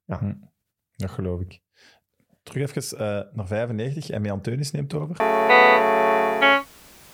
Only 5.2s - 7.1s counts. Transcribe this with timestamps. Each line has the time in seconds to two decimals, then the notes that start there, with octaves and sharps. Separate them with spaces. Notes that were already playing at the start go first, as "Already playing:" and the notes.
Already playing: C#3 F#3 A3
5.47 B3
6.41 C#4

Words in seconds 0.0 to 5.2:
Ja. Hm. Dat geloof ik. Terug even eh, naar 95 en Anteunis neemt over.